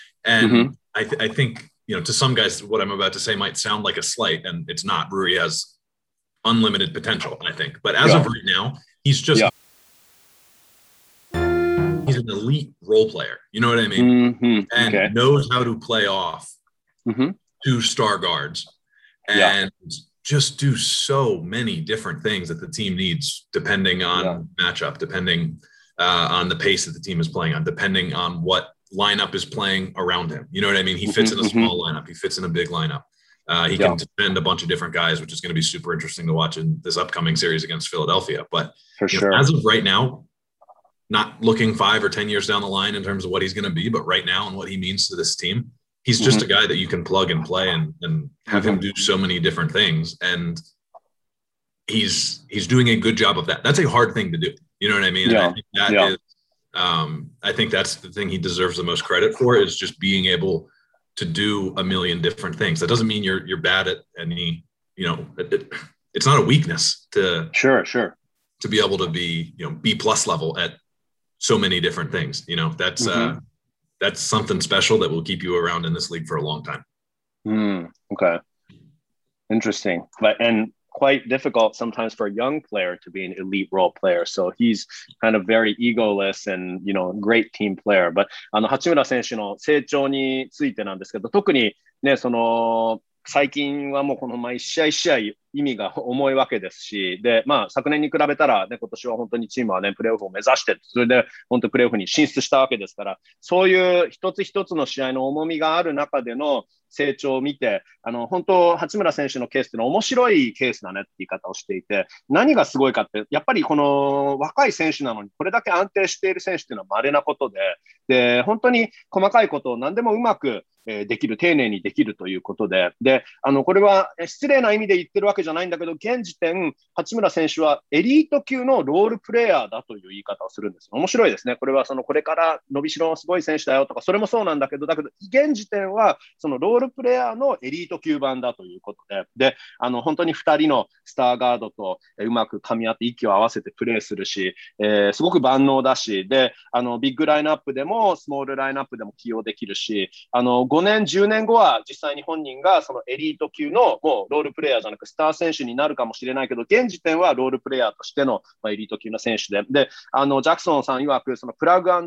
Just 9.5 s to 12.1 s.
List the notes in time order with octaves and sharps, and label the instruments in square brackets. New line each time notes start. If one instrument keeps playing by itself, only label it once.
[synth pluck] E2 A6 [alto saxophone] F4
[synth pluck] F#2 [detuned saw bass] D#3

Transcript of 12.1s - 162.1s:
he's an elite role player. You know what I mean? Mm-hmm. And okay. knows how to play off mm-hmm. two star guards and yeah. just do so many different things that the team needs, depending on matchup, depending uh, on the pace that the team is playing on, depending on what lineup is playing around him. You know what I mean? He fits mm-hmm. in a mm-hmm. small lineup. He fits in a big lineup. Uh, he yeah. can defend a bunch of different guys, which is going to be super interesting to watch in this upcoming series against Philadelphia. But sure, know, as of right now, not looking five or ten years down the line in terms of what he's going to be, but right now and what he means to this team, he's just mm-hmm. a guy that you can plug and play and, and have him mm-hmm. do so many different things. And he's he's doing a good job of that. That's a hard thing to do. You know what I mean? Yeah. I that yeah. is, um, I think that's the thing he deserves the most credit for is just being able to do a million different things. That doesn't mean you're you're bad at any. You know, it, it, it's not a weakness to sure, sure to be able to be you know B plus level at so many different things. You know, that's mm-hmm. uh, that's something special that will keep you around in this league for a long time. Mm, okay, interesting. But and quite difficult sometimes for a young player to be an elite role player. So he's kind of very egoless and, you know, great team player. But あの、八村選手の成長についてなんですけど、特にね、その、最近はもうこの毎試合試合 意味が重いわけですし、で、まあ昨年に比べたらね、今年は本当にチームはね、プレーオフを目指して、それで本当にプレーオフに進出したわけですから、そういう一つ一つの試合の重みがある中での成長を見て、あの、本当、八村選手のケースっていうのは面白いケースだねって言い方をしていて、何がすごいかって、やっぱりこの若い選手なのに、これだけ安定している選手っていうのは稀なことで、で、本当に細かいことを何でもうまくできる、丁寧にできるということで、で、あの、これは失礼な意味で言ってるわけじゃないんだけど、現時点、八村選手はエリート級のロールプレイヤーだという言い方をするんです。面白いですね。これはその、これから伸びしろのすごい選手だよとか、それもそうなんだけど、だけど、現時点は、そのロールプレイヤーのエリート級版だということで、で、あの、本当に2人のスターガードとうまく噛み合って息を合わせてプレーするし、えー、すごく万能だし、で、あの、ビッグラインナップでも、スモールラインナップでも起用できるし、あの、5年、10年後は実際に本人がそのエリート級のもうロールプレイヤーじゃなくスター選手になるかもしれないけど、現時点はロールプレイヤーとしての、まエリート級の選手で、で、あの、ジャクソンさん曰くそのプラグ